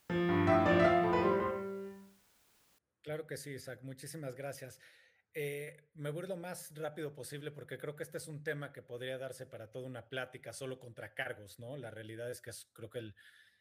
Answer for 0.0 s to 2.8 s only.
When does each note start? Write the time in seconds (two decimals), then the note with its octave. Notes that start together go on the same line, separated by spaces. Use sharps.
0.10 F3
0.29 G2
0.47 A2 E5
0.66 F3 D5
0.80 E5
0.84 F3 F5
1.03 A2 A4
1.13 B4
1.22 G3 C5
1.40 G3 C5